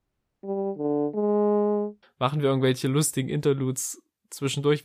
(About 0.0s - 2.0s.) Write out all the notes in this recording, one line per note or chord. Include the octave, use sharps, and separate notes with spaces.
G3
D3
G#3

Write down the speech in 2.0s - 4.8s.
machen wir irgendwelche lustigen Interludes zwischendurch,